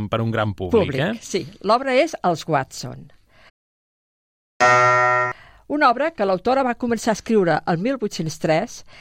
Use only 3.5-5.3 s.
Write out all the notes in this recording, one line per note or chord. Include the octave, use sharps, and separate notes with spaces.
B2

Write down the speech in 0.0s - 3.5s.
per un gran públic, Públic, eh? sí. L'obra és Els Watson.